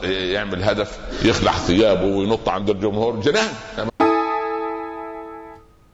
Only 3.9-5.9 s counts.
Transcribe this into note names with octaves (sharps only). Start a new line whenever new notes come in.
E4 A4 G#5 D#6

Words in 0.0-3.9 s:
يعمل هدف يخلع ثيابه وينط عند الجمهور جنان